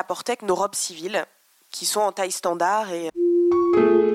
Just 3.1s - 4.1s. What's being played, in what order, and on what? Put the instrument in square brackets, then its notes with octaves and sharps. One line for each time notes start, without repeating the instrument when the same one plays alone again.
[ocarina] F4
[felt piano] C#6
A3 G#4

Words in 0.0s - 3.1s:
à porter avec nos robes civiles qui sont en taille standard et